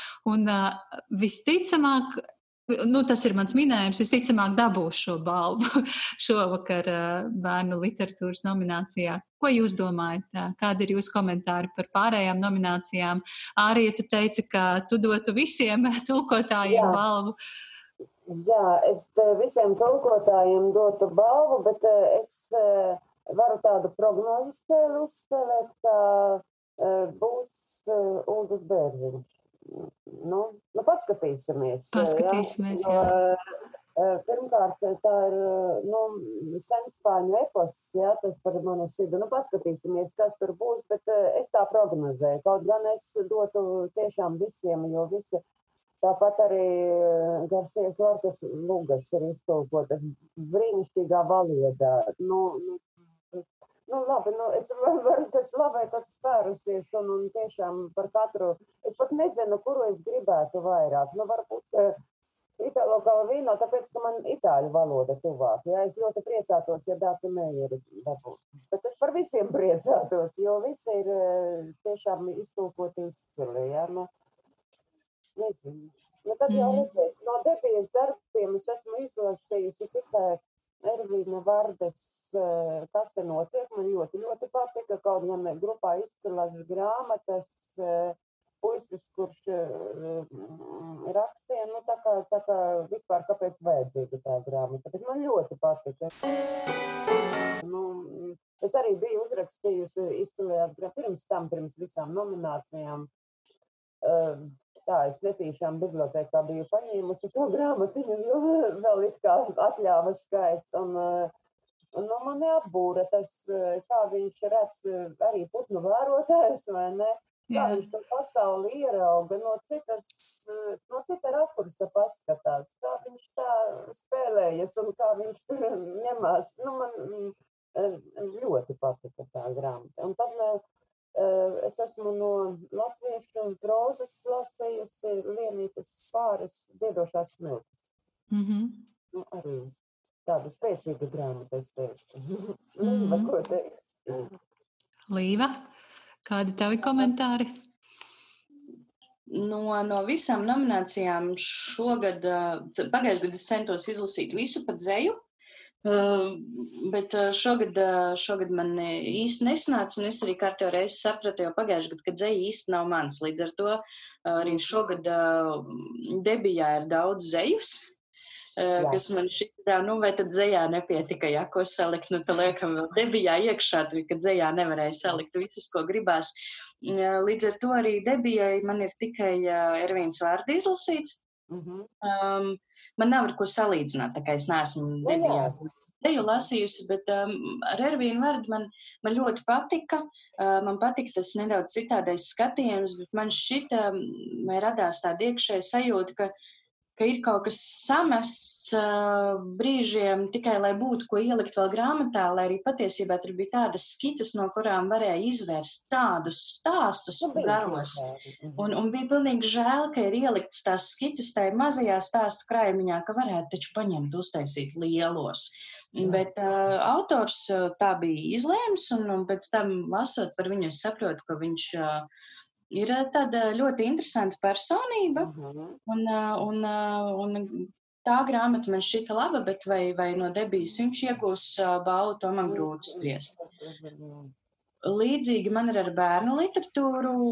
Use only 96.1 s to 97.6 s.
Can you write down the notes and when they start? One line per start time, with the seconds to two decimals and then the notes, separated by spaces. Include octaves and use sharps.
96.23 C#4 D4 F#5
96.67 B3 G4 B4
97.07 F#3 A#3 G#4 A4 F#5
97.33 F#2 D#5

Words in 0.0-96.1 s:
Un visticamāk, Nu, tas ir mans minējums. Visticamāk, dabūšu šo balvu šovakar bērnu literatūras nominācijā. Ko jūs domājat? Kādi ir jūsu komentāri par pārējām nominācijām? Arī tu teici, ka tu dotu visiem tulkotājiem Jā. balvu. Jā, es visiem tulkotājiem dotu balvu, bet es varu tādu prognozi spēli uzspēlēt, ka būs Uldas Bērziņš. Nu, nu, paskatīsimies. Paskatīsimies, jā. jā. Pirmkārt, tā ir nu, senspāņu epos, jā, tas par manu sidu. Nu, paskatīsimies, kas tur būs, bet es tā prognozēju. Kaut gan es dotu tiešām visiem, jo visi tāpat arī Garsies Lorkas Lugas ir iztulkotas brīnišķīgā valodā. Nu, nu, labi, nu, es varu slavēt, tad spērusies un, un tiešām par katru. Es pat nezinu, kuru es gribētu vairāk. Nu, varbūt Itālo galvīno, tāpēc, ka man itāļu valoda tuvāk. Jā, es ļoti priecātos, ja Dāca Meijeri dabūtu. Bet es par visiem priecātos, jo visi ir eh, tiešām iztūkoti izcili, jā. Nu, nezinu. Nu, tad jau Mhm. redzēs, no debijas darbiem es esmu izlasījusi tikai Ervīna Vardes, eh, kas te notiek. Man ļoti, ļoti patika, kaut gan grupā izcilās grāmatas, eh, puisis, kurš eh, rakstīja, nu, tā kā, tā kā vispār kāpēc vajadzīga tā grāmata. Bet man ļoti patika.